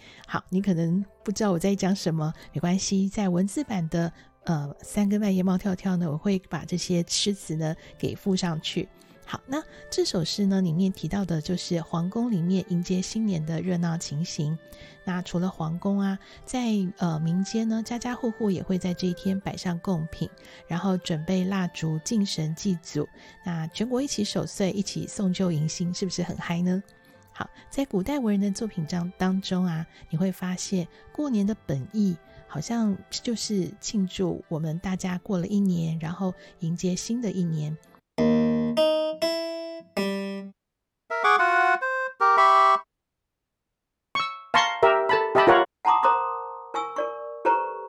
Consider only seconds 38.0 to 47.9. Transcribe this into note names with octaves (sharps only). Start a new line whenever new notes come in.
D#2
D#4
E4
G3
A#4 E5
G#4 F#5 C#6 D6
F4 F#4 F#5
C5
G4 A#4
G4 E5 B5 C#6
C#6 E6
F5 A5 A#5 C6 C#6
G4 A#4 E5
A4 A5 B5
G4 D#5 E5 A5 B5
F4 A#4 C#5 F#5
F#5 A5 A#5 C6 D6 D#6
A#4 C5 A#5 C6 D6 D#6
A#4 G#5 C#6 E6
A#4 D5 C#6
G4 A4 B4 C5 A#5 C#6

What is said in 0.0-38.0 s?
好，你可能不知道我在讲什么，没关系，在文字版的呃三更半夜猫跳跳呢，我会把这些诗词呢给附上去。好，那这首诗呢里面提到的就是皇宫里面迎接新年的热闹情形。那除了皇宫啊，在呃民间呢，家家户户也会在这一天摆上贡品，然后准备蜡烛敬神祭祖。那全国一起守岁，一起送旧迎新，是不是很嗨呢？好，在古代文人的作品当当中啊，你会发现过年的本意好像就是庆祝我们大家过了一年，然后迎接新的一年。